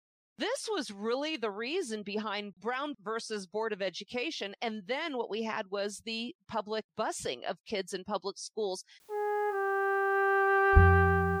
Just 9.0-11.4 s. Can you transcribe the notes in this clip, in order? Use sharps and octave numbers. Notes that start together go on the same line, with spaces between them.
G#4
G4
F2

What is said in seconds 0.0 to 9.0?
This was really the reason behind Brown versus Board of Education. And then what we had was the public busing of kids in public schools